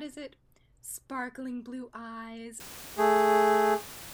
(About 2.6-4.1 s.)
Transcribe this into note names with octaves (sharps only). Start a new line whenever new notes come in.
A3 G#4